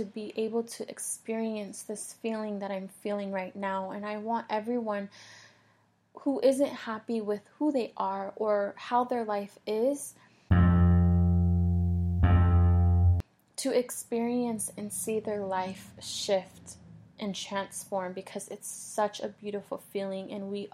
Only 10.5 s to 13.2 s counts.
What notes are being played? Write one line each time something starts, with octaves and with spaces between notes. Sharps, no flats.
F2
F2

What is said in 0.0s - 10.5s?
be able to experience this feeling that I'm feeling right now. And I want everyone who isn't happy with who they are or how their life is